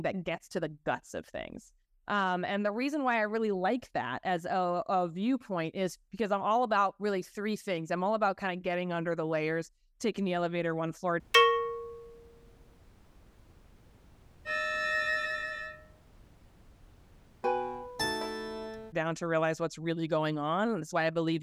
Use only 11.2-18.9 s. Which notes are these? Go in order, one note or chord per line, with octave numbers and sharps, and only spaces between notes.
A#4 C#6 A#6 C#7 E7
D#5 E6 A6 A#6
B2 F#4 B4 G5 G#5
A3 D#4 F#4 A5
E4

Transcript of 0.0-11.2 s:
that gets to the guts of things. Um, and the reason why I really like that as a, a viewpoint is because I'm all about really three things. I'm all about kind of getting under the layers, taking the elevator one floor